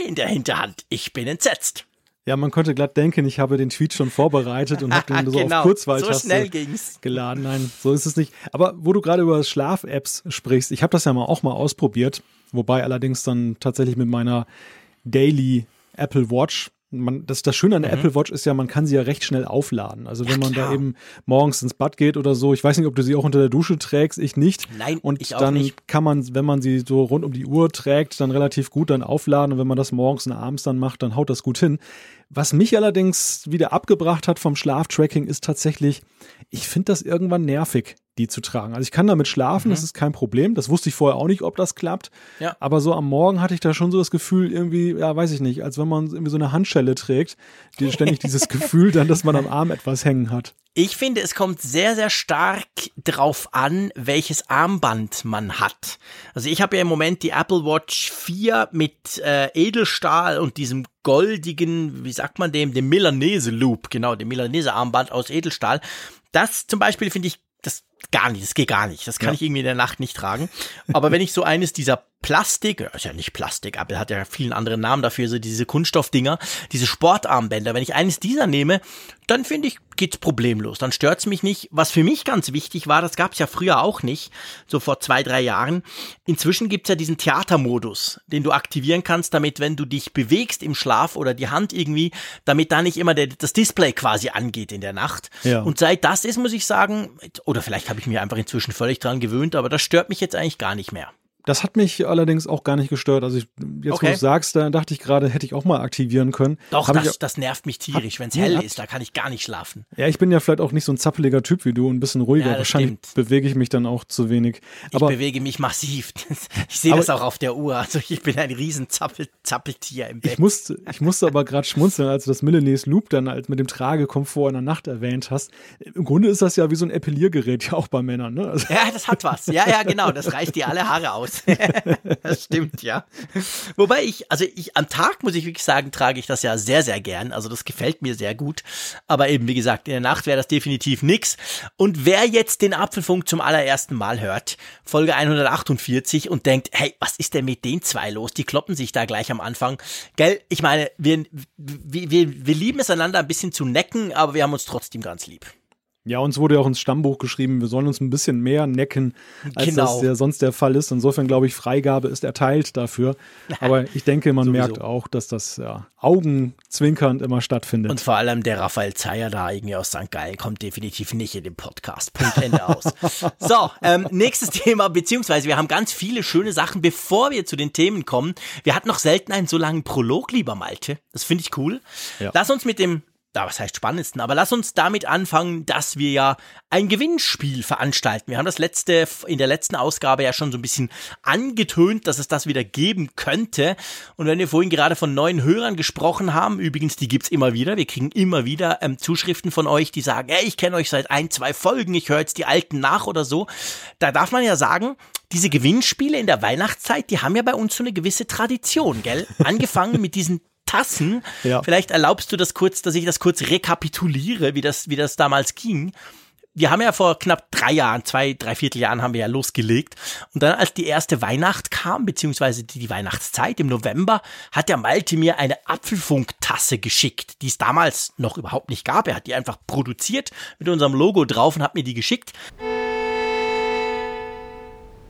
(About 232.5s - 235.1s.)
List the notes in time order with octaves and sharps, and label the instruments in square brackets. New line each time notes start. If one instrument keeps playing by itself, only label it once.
[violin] B3 A4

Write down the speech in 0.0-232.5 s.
in der Hinterhand. Ich bin entsetzt. Ja, man könnte glatt denken, ich habe den Tweet schon vorbereitet und habe den so genau, auf Kurzwahltaste so geladen. Nein, so ist es nicht. Aber wo du gerade über Schlaf-Apps sprichst, ich habe das ja mal auch mal ausprobiert, wobei allerdings dann tatsächlich mit meiner Daily Apple Watch man, das, das Schöne an der mhm. Apple Watch ist ja, man kann sie ja recht schnell aufladen. Also wenn ja, man da eben morgens ins Bad geht oder so, ich weiß nicht, ob du sie auch unter der Dusche trägst, ich nicht. Nein, und ich auch dann nicht. kann man, wenn man sie so rund um die Uhr trägt, dann relativ gut dann aufladen und wenn man das morgens und abends dann macht, dann haut das gut hin. Was mich allerdings wieder abgebracht hat vom Schlaftracking ist tatsächlich, ich finde das irgendwann nervig die zu tragen. Also ich kann damit schlafen, mhm. das ist kein Problem. Das wusste ich vorher auch nicht, ob das klappt. Ja. Aber so am Morgen hatte ich da schon so das Gefühl, irgendwie, ja, weiß ich nicht, als wenn man irgendwie so eine Handschelle trägt, die ständig dieses Gefühl dann, dass man am Arm etwas hängen hat. Ich finde, es kommt sehr, sehr stark drauf an, welches Armband man hat. Also ich habe ja im Moment die Apple Watch 4 mit äh, Edelstahl und diesem goldigen, wie sagt man dem, dem Milanese Loop, genau, dem Milanese Armband aus Edelstahl. Das zum Beispiel finde ich das gar nicht, das geht gar nicht. Das kann ja. ich irgendwie in der Nacht nicht tragen. Aber wenn ich so eines dieser Plastik, ist ja nicht Plastik, Apple hat ja vielen anderen Namen dafür, so diese Kunststoffdinger, diese Sportarmbänder, wenn ich eines dieser nehme, dann finde ich, geht's problemlos. Dann stört's mich nicht. Was für mich ganz wichtig war, das gab's ja früher auch nicht, so vor zwei, drei Jahren. Inzwischen gibt's ja diesen Theatermodus, den du aktivieren kannst, damit, wenn du dich bewegst im Schlaf oder die Hand irgendwie, damit da nicht immer der, das Display quasi angeht in der Nacht. Ja. Und seit das ist, muss ich sagen, oder vielleicht habe ich mir einfach inzwischen völlig dran gewöhnt, aber das stört mich jetzt eigentlich gar nicht mehr. Das hat mich allerdings auch gar nicht gestört. Also ich, jetzt, okay. wo du sagst, da dachte ich gerade, hätte ich auch mal aktivieren können. Doch, das, ich, das nervt mich tierisch. Wenn es hell ist, da kann ich gar nicht schlafen. Ja, ich bin ja vielleicht auch nicht so ein zappeliger Typ wie du, ein bisschen ruhiger. Ja, Wahrscheinlich stimmt. bewege ich mich dann auch zu wenig. Aber, ich bewege mich massiv. Ich sehe das auch auf der Uhr. Also ich bin ein riesen Zappel, Zappeltier im Bett. Ich musste, ich musste aber gerade schmunzeln, als du das Milanese Loop dann als mit dem Tragekomfort in der Nacht erwähnt hast. Im Grunde ist das ja wie so ein Epiliergerät ja auch bei Männern. Ne? Also ja, das hat was. Ja, ja, genau. Das reicht dir alle Haare aus. das stimmt, ja. Wobei ich, also ich am Tag muss ich wirklich sagen, trage ich das ja sehr, sehr gern. Also das gefällt mir sehr gut. Aber eben, wie gesagt, in der Nacht wäre das definitiv nix. Und wer jetzt den Apfelfunk zum allerersten Mal hört, Folge 148 und denkt, hey, was ist denn mit den zwei los? Die kloppen sich da gleich am Anfang. Gell, ich meine, wir, wir, wir, wir lieben es einander ein bisschen zu necken, aber wir haben uns trotzdem ganz lieb. Ja, uns wurde ja auch ins Stammbuch geschrieben, wir sollen uns ein bisschen mehr necken, als genau. das der sonst der Fall ist. Insofern glaube ich, Freigabe ist erteilt dafür. Aber ich denke, man merkt auch, dass das ja, augenzwinkernd immer stattfindet. Und vor allem der Raphael Zeyer da irgendwie aus St. Gallen kommt definitiv nicht in den Podcast. Punkt Ende aus. So, ähm, nächstes Thema, beziehungsweise wir haben ganz viele schöne Sachen, bevor wir zu den Themen kommen. Wir hatten noch selten einen so langen Prolog, lieber Malte. Das finde ich cool. Ja. Lass uns mit dem ja, was heißt spannendsten, aber lass uns damit anfangen, dass wir ja ein Gewinnspiel veranstalten. Wir haben das letzte, in der letzten Ausgabe ja schon so ein bisschen angetönt, dass es das wieder geben könnte. Und wenn wir vorhin gerade von neuen Hörern gesprochen haben, übrigens, die gibt's immer wieder, wir kriegen immer wieder ähm, Zuschriften von euch, die sagen, ey, ich kenne euch seit ein, zwei Folgen, ich höre jetzt die alten nach oder so. Da darf man ja sagen, diese Gewinnspiele in der Weihnachtszeit, die haben ja bei uns so eine gewisse Tradition, gell? Angefangen mit diesen Tassen. Ja. Vielleicht erlaubst du das kurz, dass ich das kurz rekapituliere, wie das, wie das damals ging. Wir haben ja vor knapp drei Jahren, zwei, drei Vierteljahren haben wir ja losgelegt. Und dann, als die erste Weihnacht kam, beziehungsweise die, die Weihnachtszeit im November, hat der Malte mir eine Apfelfunktasse geschickt, die es damals noch überhaupt nicht gab. Er hat die einfach produziert mit unserem Logo drauf und hat mir die geschickt.